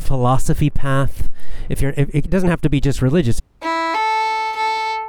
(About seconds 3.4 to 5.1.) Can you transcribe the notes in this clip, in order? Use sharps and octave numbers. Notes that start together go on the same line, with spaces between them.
E4
A4
A4